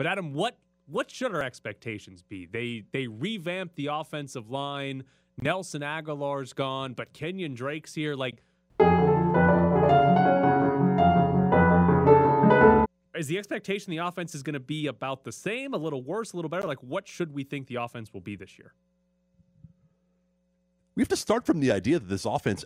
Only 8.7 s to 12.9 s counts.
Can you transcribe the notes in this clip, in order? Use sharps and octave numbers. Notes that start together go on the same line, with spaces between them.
F2 G#4
D3
A4
F3
F2 B4
F2 D5
D3 G#4
D5
C#3 F5
F#3
F#5
C#4
C#3 F#5
C#3
F#3
F2 F5
C#3
F#3
F2 B4
F2
C#3
D4 A4
C#3
G#3
B4
D2 A4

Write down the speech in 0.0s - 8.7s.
Adam, what what should our expectations be? They they revamped the offensive line. Nelson Agholor's gone, but Kenyon Drake's here. Like,